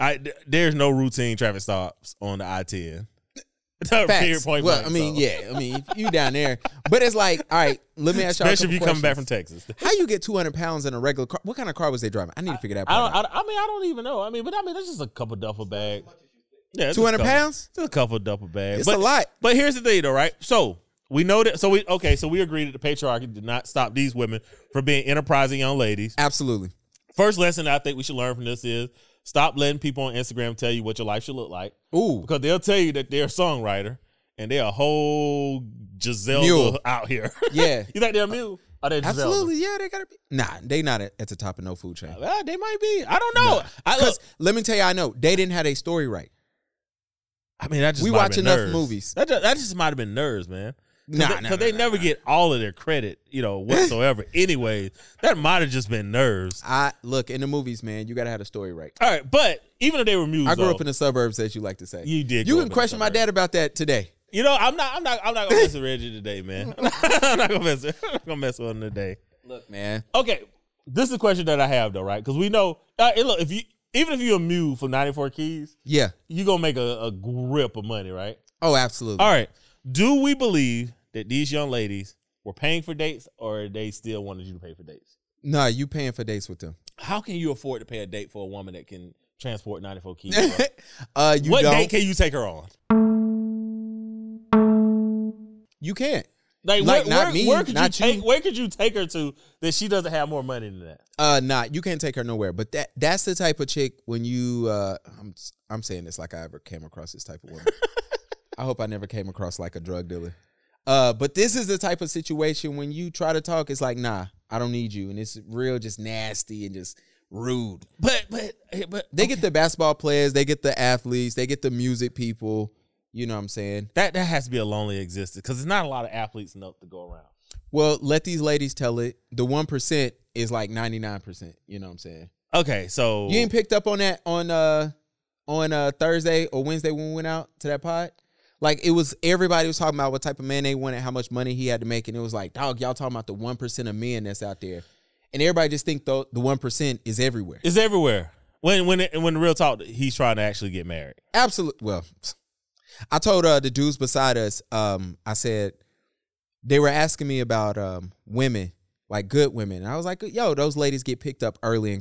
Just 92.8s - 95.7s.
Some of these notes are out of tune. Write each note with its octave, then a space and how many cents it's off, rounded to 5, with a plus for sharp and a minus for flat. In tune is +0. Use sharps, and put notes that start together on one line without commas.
A3 +5
A3 -20